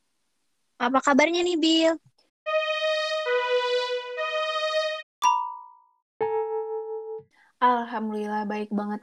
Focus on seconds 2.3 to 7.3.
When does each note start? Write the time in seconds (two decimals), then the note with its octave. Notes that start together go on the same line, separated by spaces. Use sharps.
2.46 D#5
3.26 B4
4.17 D#5
5.22 A#5 B5 D6
6.21 A4 G#5 A#5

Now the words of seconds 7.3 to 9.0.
Alhamdulillah baik banget.